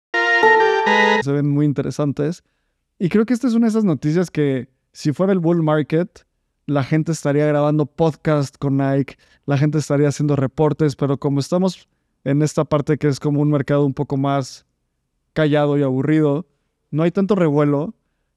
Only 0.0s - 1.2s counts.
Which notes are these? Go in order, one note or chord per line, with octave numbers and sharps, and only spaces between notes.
F4 A#4
A4 A#4
G4
G#3 B4 A#5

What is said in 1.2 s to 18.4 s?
se ven muy interesantes. Y creo que esta es una de esas noticias que si fuera el bull market, la gente estaría grabando podcast con Nike, la gente estaría haciendo reportes, pero como estamos en esta parte que es como un mercado un poco más callado y aburrido, no hay tanto revuelo